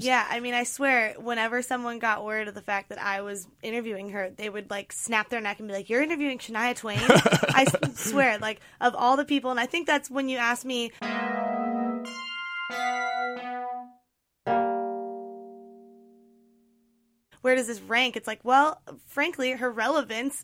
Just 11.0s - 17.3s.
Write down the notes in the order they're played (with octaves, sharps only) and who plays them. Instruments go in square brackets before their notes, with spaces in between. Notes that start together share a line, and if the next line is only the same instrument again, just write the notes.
[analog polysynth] G#3 A#3 B3 B4 D#5 E5
C6 F6
B3 F5 F#5 B6
B3
[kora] G3 A#3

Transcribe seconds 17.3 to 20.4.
where does this rank. It's like, well, frankly, her relevance.